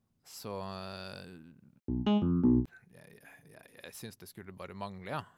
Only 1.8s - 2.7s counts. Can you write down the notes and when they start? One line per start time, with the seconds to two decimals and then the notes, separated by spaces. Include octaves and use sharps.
1.88 B1
2.07 G#3
2.22 F2
2.44 B1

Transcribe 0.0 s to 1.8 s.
Så øh,